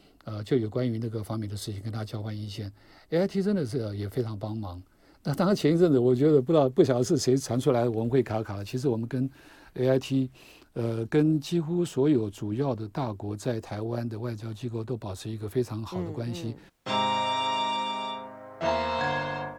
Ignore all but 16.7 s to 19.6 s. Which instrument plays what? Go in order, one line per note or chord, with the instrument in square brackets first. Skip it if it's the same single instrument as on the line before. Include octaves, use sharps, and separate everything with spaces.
[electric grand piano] G#2 C3 C4 [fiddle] A#5 D6
[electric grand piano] E2 E3 E5 [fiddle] A#3 C5
[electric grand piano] G1 F#5 G#6